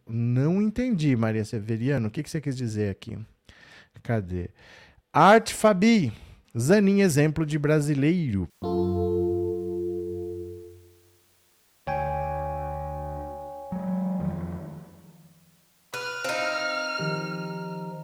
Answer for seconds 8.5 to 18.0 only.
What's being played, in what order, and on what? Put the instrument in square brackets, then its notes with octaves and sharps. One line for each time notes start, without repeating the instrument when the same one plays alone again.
[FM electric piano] F#2 F4 A4
[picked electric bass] D2 [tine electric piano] C#5 G5 G#5
[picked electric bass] F#3 G#3
F2 D#3 F3
[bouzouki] B4 [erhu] F6
[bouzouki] C4 D#4 [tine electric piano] F5
[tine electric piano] D#3 F3 G4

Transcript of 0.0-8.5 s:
Não entendi, Maria Severiano. O que, que você quis dizer aqui? Cadê? Arte Fabi. Zanin, exemplo de brasileiro.